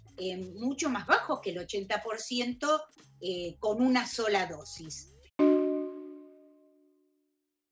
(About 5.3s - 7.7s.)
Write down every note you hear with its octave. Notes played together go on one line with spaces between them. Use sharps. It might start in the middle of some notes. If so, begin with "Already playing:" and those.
D4 F#4 D#5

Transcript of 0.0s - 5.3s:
eh, mucho más bajos que el 80% eh, con una sola dosis.